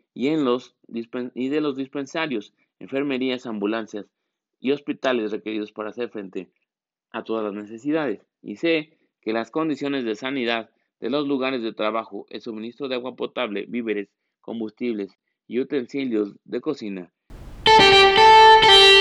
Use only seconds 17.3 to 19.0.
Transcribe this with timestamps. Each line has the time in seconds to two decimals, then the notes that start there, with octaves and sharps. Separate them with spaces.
17.67 A4
17.80 G4
17.92 G4
18.17 A4
18.63 A4
18.68 G4